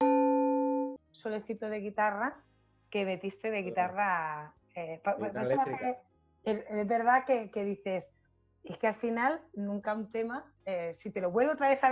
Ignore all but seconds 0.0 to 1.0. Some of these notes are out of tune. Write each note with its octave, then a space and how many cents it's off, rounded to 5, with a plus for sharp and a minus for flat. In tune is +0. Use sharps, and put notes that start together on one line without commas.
C#4 +0 C5 -40 A5 +0